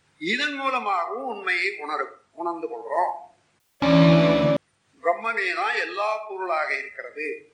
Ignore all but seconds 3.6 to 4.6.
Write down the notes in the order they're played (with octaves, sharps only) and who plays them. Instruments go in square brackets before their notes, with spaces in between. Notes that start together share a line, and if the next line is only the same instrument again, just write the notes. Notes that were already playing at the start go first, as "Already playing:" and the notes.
[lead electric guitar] D2 [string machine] E3 [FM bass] C#4 [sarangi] D5